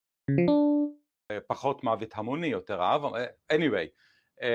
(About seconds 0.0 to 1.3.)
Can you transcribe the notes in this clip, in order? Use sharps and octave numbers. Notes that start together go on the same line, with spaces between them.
C#3
F3
D4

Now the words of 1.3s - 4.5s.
פחות מוות המוני, יותר אהב, anyway,